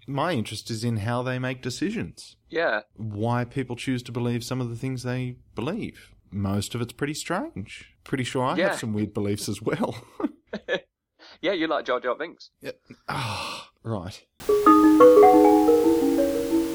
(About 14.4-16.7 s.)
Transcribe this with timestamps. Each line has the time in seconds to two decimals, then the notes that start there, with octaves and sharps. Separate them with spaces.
14.49 G#4
14.66 D#4 D#6
14.83 D#4
15.00 B4 C#6
15.16 G#4
15.23 F#5
15.33 D#4
15.44 G#5
15.51 D#4
15.68 A#4
15.84 E4
16.01 C#4
16.18 C#5
16.35 A#4
16.51 E4